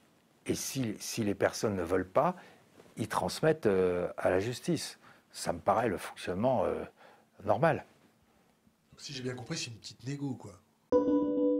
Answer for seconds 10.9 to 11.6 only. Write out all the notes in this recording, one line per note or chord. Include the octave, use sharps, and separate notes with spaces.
D4 B4
D4
D4
D4